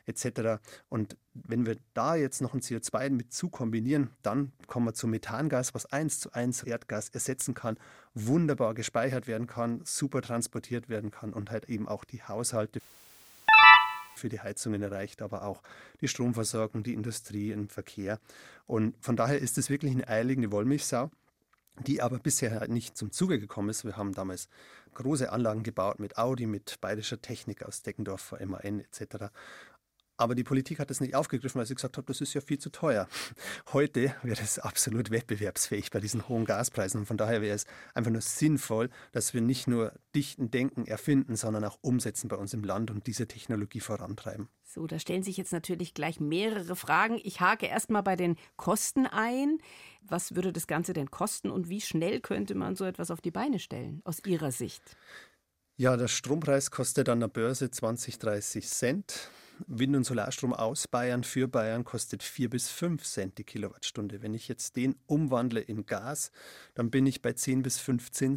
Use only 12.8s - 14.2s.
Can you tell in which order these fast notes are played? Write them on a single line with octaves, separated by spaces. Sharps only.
A5 E6 D6 B5